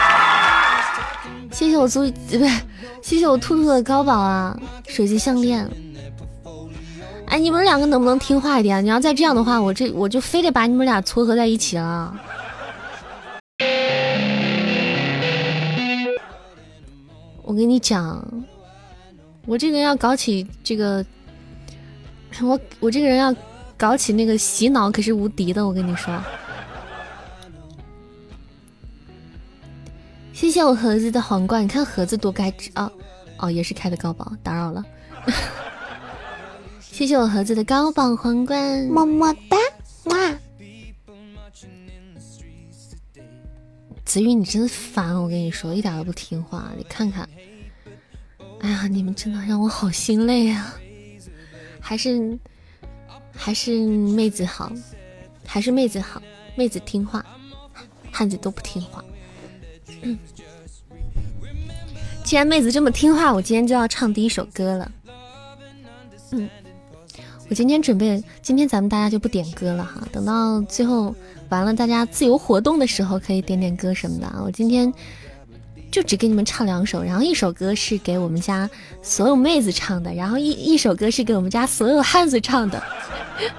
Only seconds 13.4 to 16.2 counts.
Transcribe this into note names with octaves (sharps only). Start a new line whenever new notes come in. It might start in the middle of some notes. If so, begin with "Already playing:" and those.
B3 C5
C#3
G#3
F3
B3
C#3
D#3 B4
D#3
B3